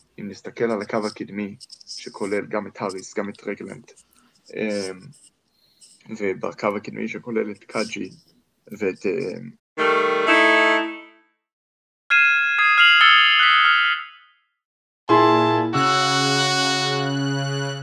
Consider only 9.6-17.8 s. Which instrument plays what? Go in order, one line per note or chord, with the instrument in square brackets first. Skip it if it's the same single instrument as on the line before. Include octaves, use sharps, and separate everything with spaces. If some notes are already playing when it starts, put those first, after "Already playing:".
[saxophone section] D#3 G3 A3
A3 D#4 E4
[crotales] F6 G#6 C7 D#7 E7
D#6 G#6 C7
F6 C7 F7 F#7
D#6 E6 A6 C#7 G7
F#6 B6
F6
[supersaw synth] A#2 [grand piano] E4 G#4 C6 [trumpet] A5
[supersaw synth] C#3 F#6 [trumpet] F#4 [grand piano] E6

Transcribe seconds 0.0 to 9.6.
אם נסתכל על הקו הקדמי, שכולל גם את האריס, גם את רגלנד, אמ, ובקו הקדמי שכולל את קאג'י ואת אמ,